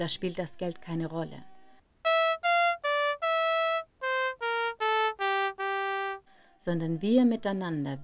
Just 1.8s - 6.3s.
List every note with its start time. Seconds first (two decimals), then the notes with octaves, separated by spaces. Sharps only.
2.05 E5
2.44 F5
2.84 D5
3.23 E5
4.02 C5
4.42 A#4
4.81 A4
5.20 G4
5.59 G4